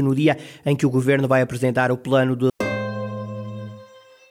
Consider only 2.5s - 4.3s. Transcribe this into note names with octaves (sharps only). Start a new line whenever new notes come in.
A2 G#3 C5